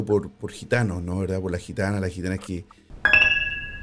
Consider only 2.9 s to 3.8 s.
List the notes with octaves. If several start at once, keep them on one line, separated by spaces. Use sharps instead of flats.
G#6
E7
F7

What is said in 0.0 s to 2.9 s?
por, por gitanos, ¿no? ¿Verdad? Por las gitanas, las gitanas que,